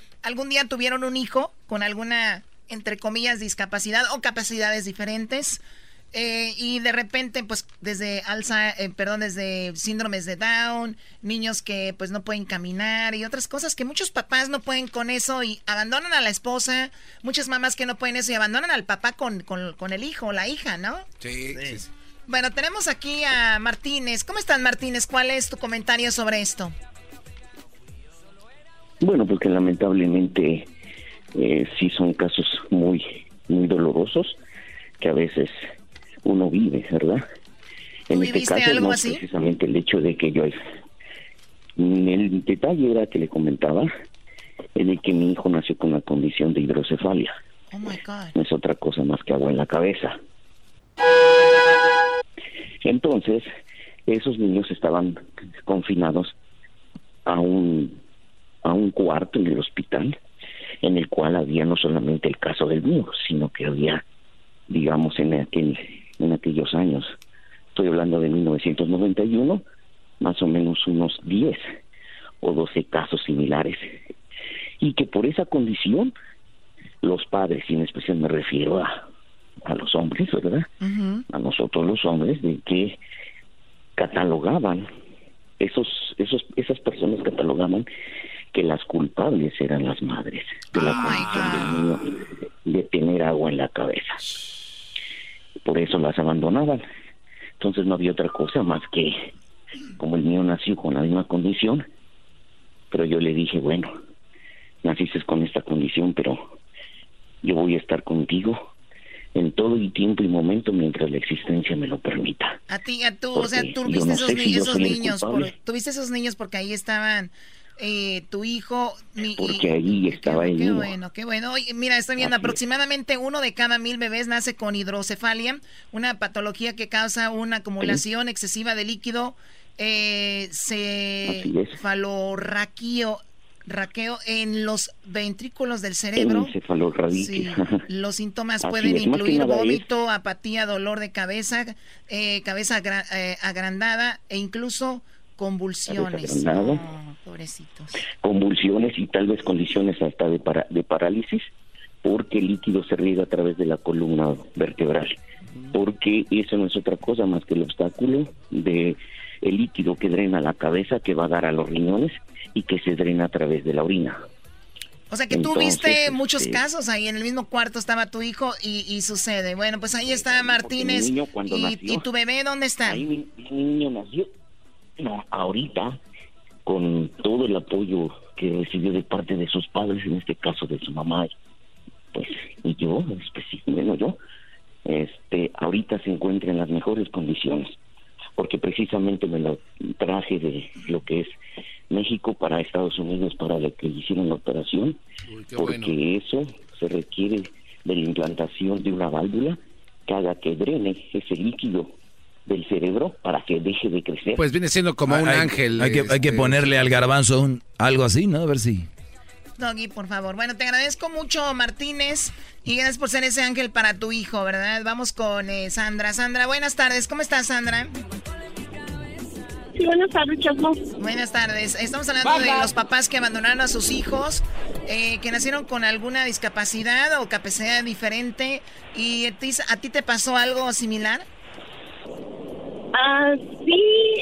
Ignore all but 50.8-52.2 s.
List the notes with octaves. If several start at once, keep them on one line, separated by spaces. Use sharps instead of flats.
B4 G#5